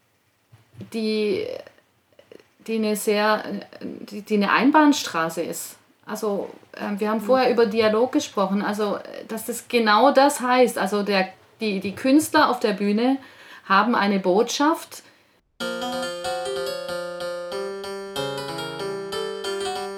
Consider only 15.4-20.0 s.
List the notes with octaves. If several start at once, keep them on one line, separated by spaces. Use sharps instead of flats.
F3 A#3
B3
F3
F4
F3 F#4
G4
F3
C#5
F3
F3
G3
G3
C#3 C5
B4
E3
A#4
G3
G3 A4
G3 F4
G4
F#4
G3